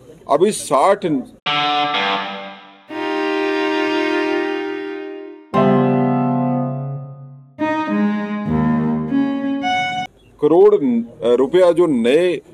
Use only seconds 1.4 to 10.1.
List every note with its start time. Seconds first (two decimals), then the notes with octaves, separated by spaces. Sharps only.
1.47 D3
1.94 G2
2.91 D#4 F4 G4
5.54 C#3 F3 G3 B3 E5 C6
7.60 D#4
7.91 G#3
8.47 D#2
9.09 C#4
9.64 F#5